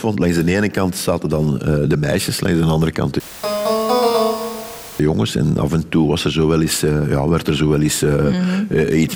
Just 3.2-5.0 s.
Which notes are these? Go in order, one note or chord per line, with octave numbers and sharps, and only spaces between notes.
G#3
A3
B3
A#3
A3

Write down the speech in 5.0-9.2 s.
jongens. En af en toe was er zo wel eens, eh, ja, werd er zo wel eens eh, iets...